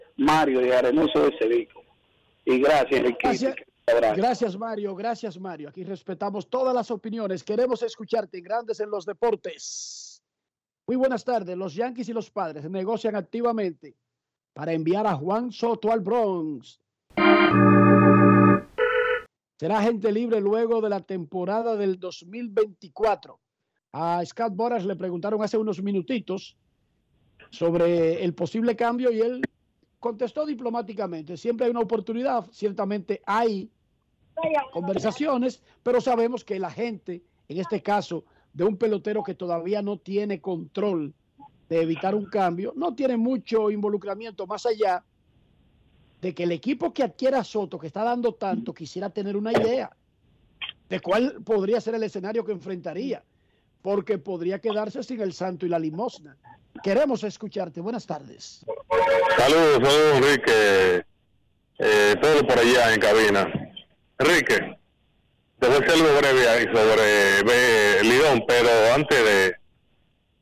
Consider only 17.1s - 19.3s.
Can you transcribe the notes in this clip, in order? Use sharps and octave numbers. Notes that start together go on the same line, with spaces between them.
G#3 D#4 F4 F5 G5
A#2 G3 D4 G#4
A4 B4